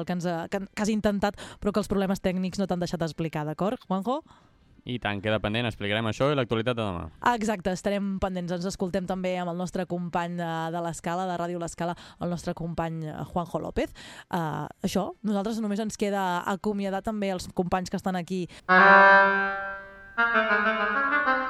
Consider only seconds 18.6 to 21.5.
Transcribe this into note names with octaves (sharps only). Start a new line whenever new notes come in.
F#3
G3
A#3
A3
G#3
A3
G#3
C#4
D4
C4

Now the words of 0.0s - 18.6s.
que, ens ha, que, que has intentat, però que els problemes tècnics no t'han deixat explicar, d'acord, Juanjo? I tant, queda pendent, explicarem això i l'actualitat de demà. Exacte, estarem pendents. Ens escoltem també amb el nostre company de, de l'Escala, de Ràdio L'Escala, el nostre company eh, Juanjo López. Uh, això, nosaltres només ens queda acomiadar també els companys que estan aquí